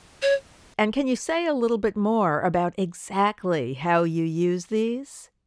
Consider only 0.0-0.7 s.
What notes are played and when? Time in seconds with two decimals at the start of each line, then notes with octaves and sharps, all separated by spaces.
0.22 C#5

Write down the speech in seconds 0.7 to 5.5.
And can you say a little bit more about exactly how you use these?